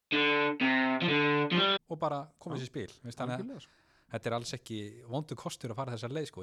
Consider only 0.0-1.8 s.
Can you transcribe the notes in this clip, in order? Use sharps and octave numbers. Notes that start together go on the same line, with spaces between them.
D3
C3
F3
D3
F3
G3